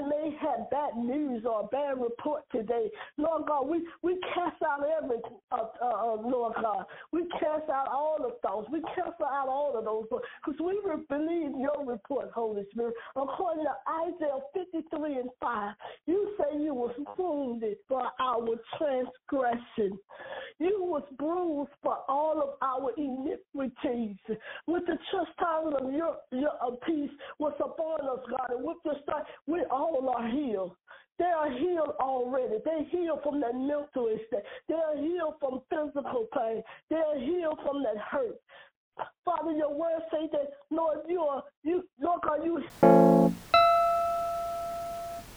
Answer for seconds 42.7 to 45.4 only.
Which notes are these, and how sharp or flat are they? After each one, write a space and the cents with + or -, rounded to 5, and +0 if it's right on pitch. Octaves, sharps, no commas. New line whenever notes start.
F3 +0 A3 +45 C#4 +0
F5 -40 E6 +0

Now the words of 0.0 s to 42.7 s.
may have bad news or a bad report today. Lord God, we, we cast out every, uh, uh, uh Lord God, we cast out all the thoughts. We cast out all of those because we believe your report, Holy Spirit. According to Isaiah 53 and 5, you say you was wounded for our transgression. You was bruised for all of our iniquities. With the chastisement of your, your peace was upon us, God. And with the stripes, we all are healed. They are healed already. They healed from that mental state. They are healed from physical pain. They are healed from that hurt. Father, your word say that, Lord, you are you Lord God, you